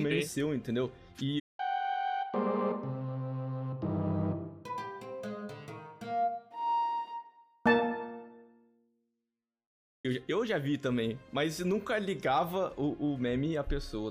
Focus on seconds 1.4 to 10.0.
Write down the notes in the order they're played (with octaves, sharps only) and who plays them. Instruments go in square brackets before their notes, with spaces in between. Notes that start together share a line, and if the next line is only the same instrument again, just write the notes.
[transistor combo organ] F#5 G5
G3 G#3 A#3 C5 D5
C3
G2 D#3 E3
[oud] B4
G4
C4
G#3
D3
D#3
A#3
[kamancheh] A#5
[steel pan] A#3 A5